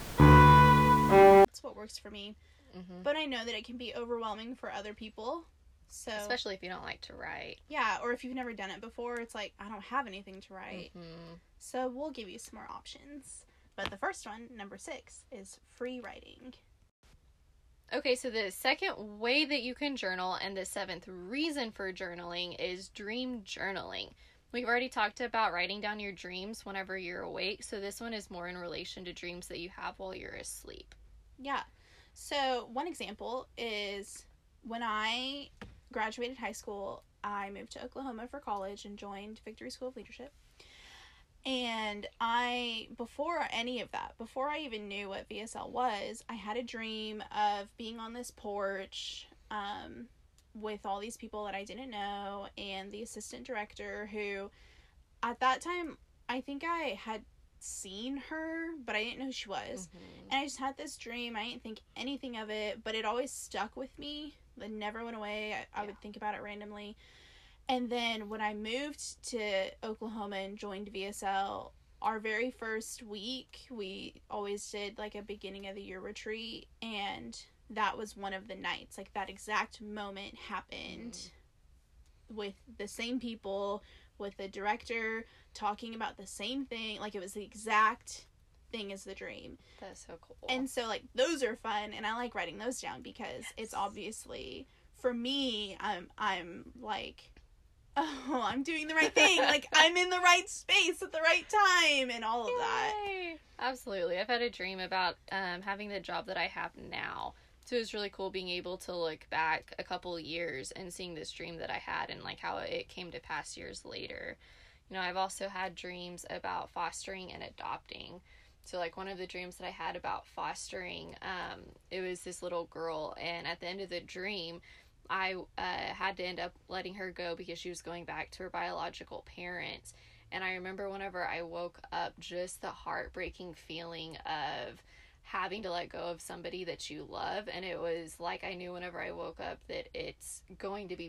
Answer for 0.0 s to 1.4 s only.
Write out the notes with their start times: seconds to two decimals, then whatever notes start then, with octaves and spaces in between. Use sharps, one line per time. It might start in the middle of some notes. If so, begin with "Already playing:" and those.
0.20 D2 B4
1.10 G3